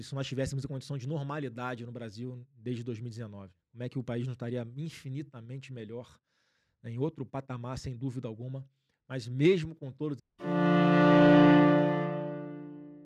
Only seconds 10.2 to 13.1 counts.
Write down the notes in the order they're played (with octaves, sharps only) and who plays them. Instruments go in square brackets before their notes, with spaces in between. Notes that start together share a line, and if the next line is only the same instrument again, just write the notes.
[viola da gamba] D3 F3 D4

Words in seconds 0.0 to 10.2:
se nós estivéssemos em condição de normalidade no Brasil desde 2019. Como é que o país não estaria infinitamente melhor, né, em outro patamar, sem dúvida alguma. Mas mesmo com todos